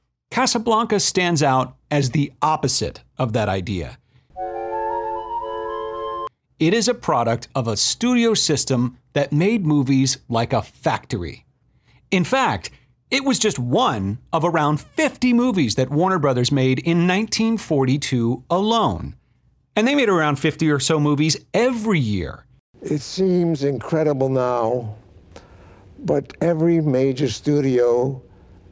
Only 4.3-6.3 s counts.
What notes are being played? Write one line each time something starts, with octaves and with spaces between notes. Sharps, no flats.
F4 A4 C#5 F#5
G5
A5
A#5
A5
B5
A#5
F4 A4 C#5 B5
C6
C6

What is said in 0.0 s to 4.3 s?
Casablanca stands out as the opposite of that idea.